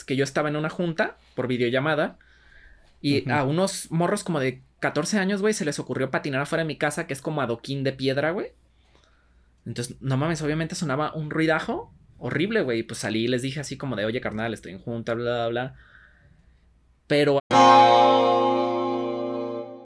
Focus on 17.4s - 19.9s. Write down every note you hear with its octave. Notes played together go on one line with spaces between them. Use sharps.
A#2 C4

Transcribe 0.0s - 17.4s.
que yo estaba en una junta por videollamada y a unos morros como de 14 años, güey, se les ocurrió patinar afuera de mi casa, que es como adoquín de piedra, güey. Entonces, no mames, obviamente sonaba un ruidajo horrible, güey. Y pues salí y les dije así como de, oye, carnal, estoy en junta, bla, bla, bla. Pero